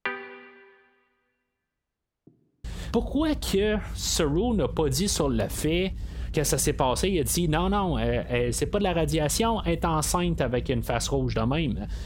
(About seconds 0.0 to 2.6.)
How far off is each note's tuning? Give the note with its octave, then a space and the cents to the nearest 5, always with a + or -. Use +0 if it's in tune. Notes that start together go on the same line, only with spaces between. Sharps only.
B3 +0 G4 +0